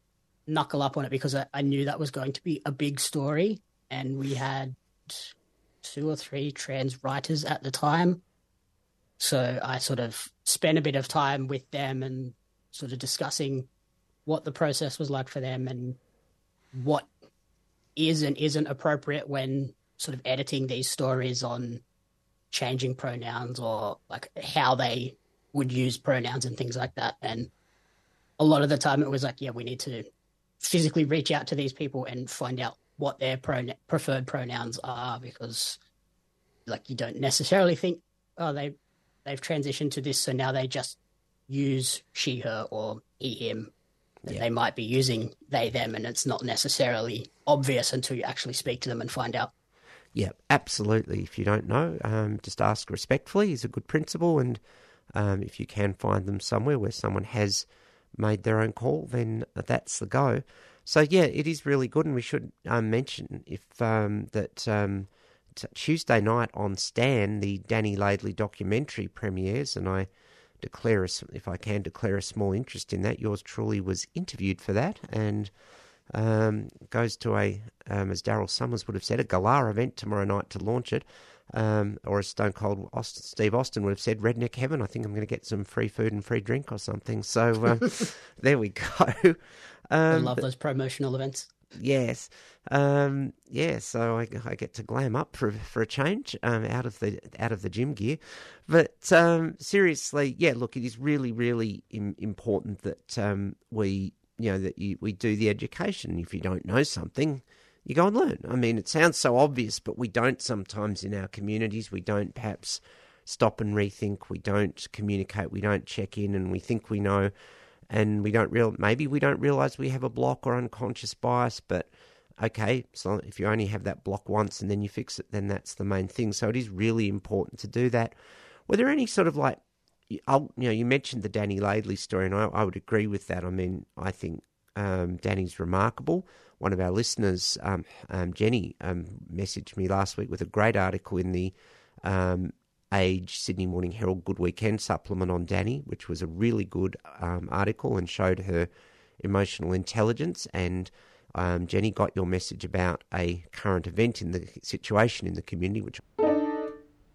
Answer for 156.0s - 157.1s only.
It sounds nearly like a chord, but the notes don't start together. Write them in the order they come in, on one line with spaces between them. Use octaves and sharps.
A4 D#4 D4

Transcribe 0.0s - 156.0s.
knuckle up on it because I, I knew that was going to be a big story and we had two or three trans writers at the time So I sort of spent a bit of time with them and sort of discussing what the process was like for them and what is and isn't appropriate when sort of editing these stories on changing pronouns or like how they would use pronouns and things like that. And a lot of the time it was like, yeah, we need to physically reach out to these people and find out what their pron- preferred pronouns are because like you don't necessarily think, oh, they, they've transitioned to this. So now they just use she, her or he, him. That They might be using they, them, and it's not necessarily obvious until you actually speak to them and find out. Yeah, absolutely. If you don't know, um, just ask respectfully is a good principle. And um, if you can find them somewhere where someone has made their own call, then that's the go. So yeah, it is really good, and we should um, mention if um, that um, t- Tuesday night on Stan, the Dani Laidley documentary premieres, and I declare, a if I can declare a small interest in that. Yours truly was interviewed for that, and um, goes to a, um, as Daryl Somers would have said, a gala event tomorrow night to launch it. Um, or as Stone Cold Austin, Steve Austin would have said, Redneck Heaven. I think I'm going to get some free food and free drink or something. So um, there we go. I Um, love those promotional events. yes, um, yeah. So I, I get to glam up for for a change um, out of the out of the gym gear. But um, seriously, yeah. Look, it is really, really Im- important that um, we you know that you, we do the education. If you don't know something, you go and learn. I mean, it sounds so obvious, but we don't sometimes in our communities. We don't perhaps stop and rethink. We don't communicate. We don't check in, and we think we know, and we don't real. Maybe we don't realize we have a block or unconscious bias, but. Okay, so if you only have that block once and then you fix it, then that's the main thing. So it is really important to do that. Were there any sort of like you know, you mentioned the Dani Laidley story, and I, I would agree with that. I mean, I think um, Dani's remarkable. One of our listeners, um, um, Jenny, um, messaged me last week with a great article in the um, Age Sydney Morning Herald Good Weekend supplement on Dani, which was a really good um, article and showed her emotional intelligence. And Jenny got your message about a current event in the situation in the community, which